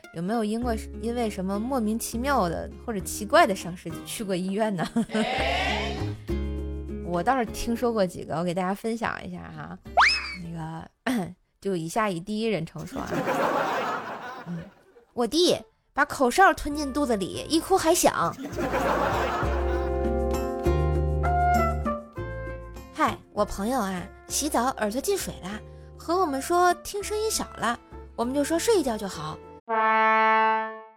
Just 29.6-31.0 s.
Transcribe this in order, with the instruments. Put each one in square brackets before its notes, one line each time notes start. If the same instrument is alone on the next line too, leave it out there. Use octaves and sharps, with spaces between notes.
[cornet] A3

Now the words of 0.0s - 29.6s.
有没有因过因为什么莫名其妙的或者奇怪的伤势去过医院呢？我倒是听说过几个，我给大家分享一下哈。那个就以下以第一人称说啊，嗯，我弟把口哨吞进肚子里，一哭还响。嗨，我朋友啊，洗澡耳朵进水了，和我们说听声音小了，我们就说睡一觉就好。